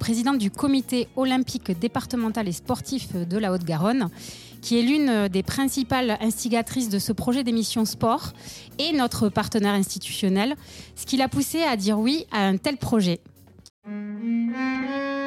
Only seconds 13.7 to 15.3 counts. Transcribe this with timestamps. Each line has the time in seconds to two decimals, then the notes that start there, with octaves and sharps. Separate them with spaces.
13.85 G#3
14.18 A#3
14.52 C4
14.85 C#4